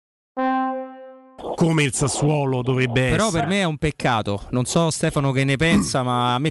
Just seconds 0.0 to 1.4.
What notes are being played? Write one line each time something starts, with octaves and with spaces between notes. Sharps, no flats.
C4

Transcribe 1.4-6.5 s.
come il Sassuolo dovrebbe Però essere. Però per me è un peccato, non so Stefano che ne pensa, ma a me